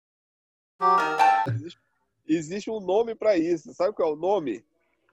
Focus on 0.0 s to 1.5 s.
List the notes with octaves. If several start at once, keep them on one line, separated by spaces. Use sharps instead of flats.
F#3 G4
D#3 A#4 E6
A3 G5 A5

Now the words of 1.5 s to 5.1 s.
Existe, existe um nome pra isso. Sabe qual é o nome?